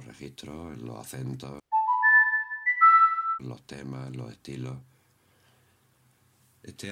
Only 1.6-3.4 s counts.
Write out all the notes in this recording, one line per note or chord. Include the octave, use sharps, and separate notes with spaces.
A5
B5
A6
B6
E6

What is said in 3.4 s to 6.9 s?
en los temas, los estilos. Este